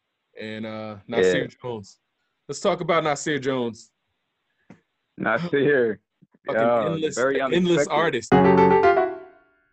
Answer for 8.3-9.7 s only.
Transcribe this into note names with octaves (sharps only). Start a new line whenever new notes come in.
F#2 C#3 F#3 F#4 G#4
G4 A4
G4 A4
G4 A4
F4 G4
E4 F#4